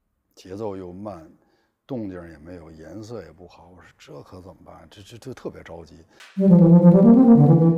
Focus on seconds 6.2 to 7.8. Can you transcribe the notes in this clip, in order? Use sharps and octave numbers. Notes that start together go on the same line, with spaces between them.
G3
F3
E3
F3
F3
G3
A#3
C4
A#3
D3
E3
E3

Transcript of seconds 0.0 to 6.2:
节奏又慢，动静也没有，颜色也不好。我说这可怎么办？这这这特别着急，